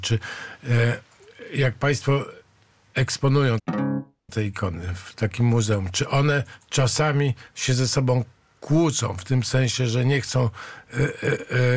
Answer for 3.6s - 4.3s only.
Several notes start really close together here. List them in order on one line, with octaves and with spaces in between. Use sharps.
E2 G#2 C#3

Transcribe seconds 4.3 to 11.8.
te ikony w takim muzeum, czy one czasami się ze sobą kłócą, w tym sensie, że nie chcą e,